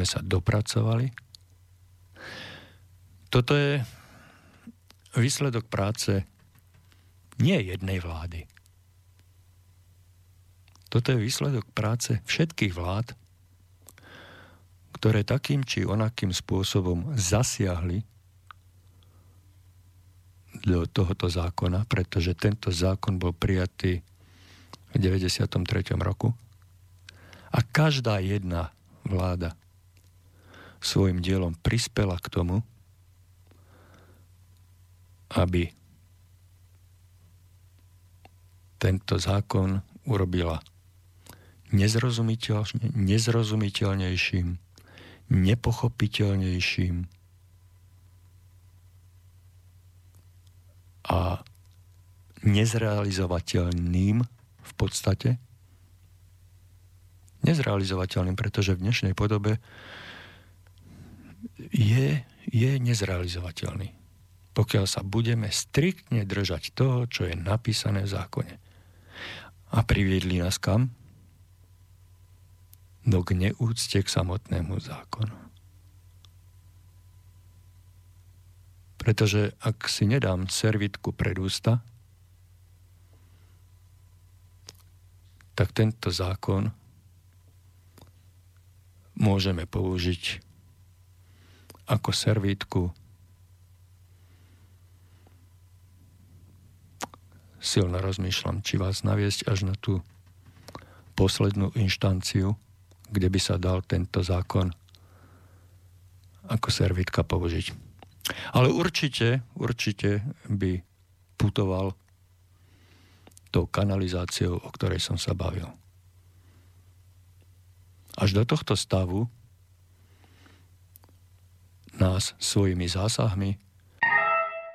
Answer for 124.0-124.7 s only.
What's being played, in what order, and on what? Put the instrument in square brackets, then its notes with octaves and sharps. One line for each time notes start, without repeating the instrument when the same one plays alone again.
[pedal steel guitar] A#5
G#4
E5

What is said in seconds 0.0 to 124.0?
sa dopracovali. Toto je výsledok práce nie jednej vlády. Toto je výsledok práce všetkých vlád, ktoré takým či onakým spôsobom zasiahli do tohoto zákona, pretože tento zákon bol prijatý v 93. roku a každá jedna vláda svojim dielom prispela k tomu, aby tento zákon urobila nezrozumiteľnejším, nepochopiteľnejším, a nezrealizovateľným v podstate. Nezrealizovateľným, pretože v dnešnej podobe je, je nezrealizovateľný. Pokiaľ sa budeme striktne držať toho, čo je napísané v zákone. A priviedli nás kam? No k neúcte k samotnému zákonu. Pretože ak si nedám servitku pred ústa, tak tento zákon môžeme použiť ako servítku silno rozmýšľam, či vás naviesť až na tú poslednú inštanciu, kde by sa dal tento zákon ako servitka použiť. Ale určite, určite by putoval tou kanalizáciou, o ktorej som sa bavil. Až do tohto stavu nás svojimi zásahmi